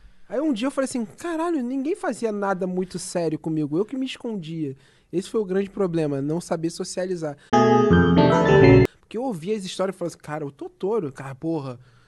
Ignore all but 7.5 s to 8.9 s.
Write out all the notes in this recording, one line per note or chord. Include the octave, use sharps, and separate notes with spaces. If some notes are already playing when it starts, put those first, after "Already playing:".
B2 A3 G#4
F2 G6
C3 D#3 A3 D4
A4 B4 E5
D2 G3 A4 A6
A#1 C#3 F#3 C7